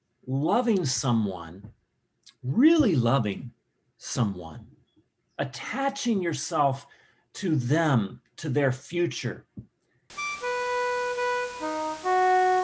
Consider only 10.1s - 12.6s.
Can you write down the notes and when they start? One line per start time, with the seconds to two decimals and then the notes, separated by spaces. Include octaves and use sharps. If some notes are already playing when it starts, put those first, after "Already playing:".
10.18 D6
10.42 B4
11.17 B4
11.61 D#4
12.04 F#4